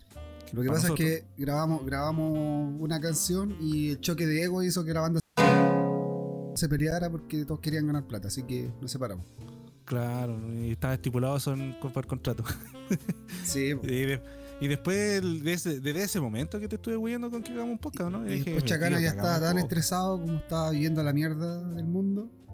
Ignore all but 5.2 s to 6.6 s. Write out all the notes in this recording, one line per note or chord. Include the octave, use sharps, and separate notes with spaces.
C#3 F3 G#3 B3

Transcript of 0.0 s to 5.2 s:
Lo que pasa nosotros. es que grabamos, grabamos una canción y el choque de ego hizo que la banda